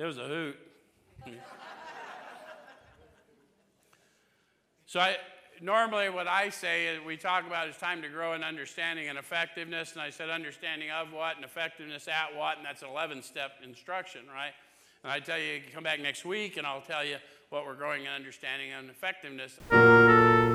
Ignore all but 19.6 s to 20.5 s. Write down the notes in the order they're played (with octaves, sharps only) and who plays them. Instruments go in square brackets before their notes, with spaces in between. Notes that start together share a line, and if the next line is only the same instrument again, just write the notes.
[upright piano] A#2 F#3 A#3 [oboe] A#4
[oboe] A4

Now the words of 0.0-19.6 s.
was a hoot. so I, normally what I say is we talk about is time to grow in understanding and effectiveness. And I said understanding of what and effectiveness at what, and that's an 11 step instruction, right? And I tell you come back next week and I'll tell you what we're growing in understanding and effectiveness